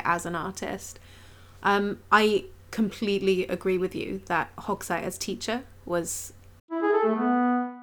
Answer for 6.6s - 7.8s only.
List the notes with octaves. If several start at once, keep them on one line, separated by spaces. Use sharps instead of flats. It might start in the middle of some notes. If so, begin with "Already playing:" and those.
E4
G#4
A4
A3
B3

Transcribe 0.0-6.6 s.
Oe as an artist. Um, I completely agree with you that Hokusai as teacher was